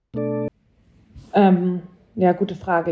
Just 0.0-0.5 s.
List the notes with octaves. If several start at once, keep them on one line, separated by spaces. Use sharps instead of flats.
B2 A3 D4 A4 D5